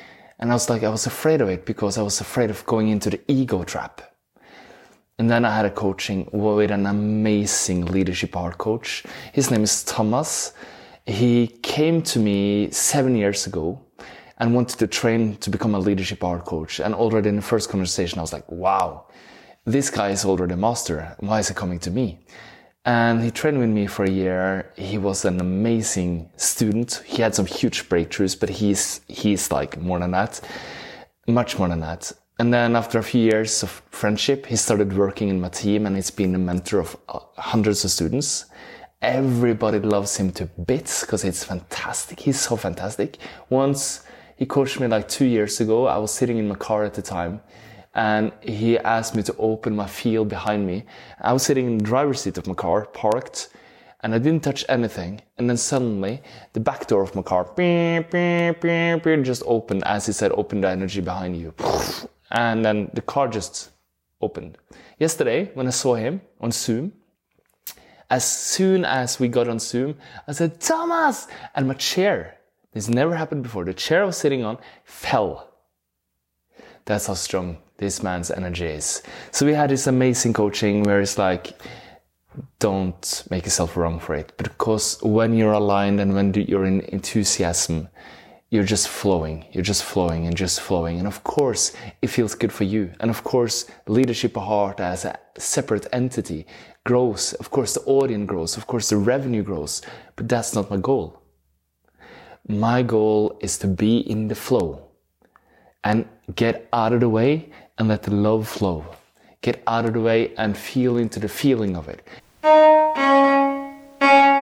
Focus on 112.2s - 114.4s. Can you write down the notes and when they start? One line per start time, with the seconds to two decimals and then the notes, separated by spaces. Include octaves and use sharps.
112.44 D#4
112.96 C#4
114.01 C#4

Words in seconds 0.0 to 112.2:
And I was like, I was afraid of it because I was afraid of going into the ego trap. And then I had a coaching with an amazing leadership art coach. His name is Thomas he came to me seven years ago and wanted to train to become a leadership art coach. And already in the first conversation, I was like, wow, this guy is already a master. Why is he coming to me? And he trained with me for a year. He was an amazing student. He had some huge breakthroughs, but he's, he's like more than that, much more than that. And then after a few years of friendship, he started working in my team and he's been a mentor of uh, hundreds of students. Everybody loves him to bits because it's fantastic. He's so fantastic. Once he coached me like two years ago. I was sitting in my car at the time and he asked me to open my field behind me. I was sitting in the driver's seat of my car, parked, and I didn't touch anything. And then suddenly the back door of my car beep, beep, beep, beep, just opened as he said, open the energy behind you. And then the car just opened. Yesterday, when I saw him on Zoom, as soon as we got on Zoom, I said, Thomas! And my chair, this never happened before, the chair I was sitting on fell. That's how strong this man's energy is. So we had this amazing coaching where it's like, don't make yourself wrong for it. Because when you're aligned and when you're in enthusiasm, you're just flowing. You're just flowing and just flowing. And of course, it feels good for you. And of course, leadership of heart as a separate entity grows. Of course, the audience grows. Of course, the revenue grows. But that's not my goal. My goal is to be in the flow and get out of the way and let the love flow. Get out of the way and feel into the feeling of it.